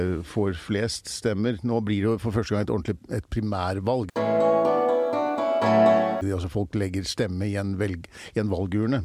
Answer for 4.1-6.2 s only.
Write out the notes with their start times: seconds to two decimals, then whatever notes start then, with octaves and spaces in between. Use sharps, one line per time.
4.16 A2 E3 G#3 C#4
4.40 C#4
4.65 B3 D4
4.88 C#4 E4
5.13 D4 F#4
5.38 C#4 E4
5.61 A2 F#3 A3 C#4 E4
5.86 C#4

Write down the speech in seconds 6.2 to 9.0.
Det, altså folk legger stemme i en, velg, i en valgurne.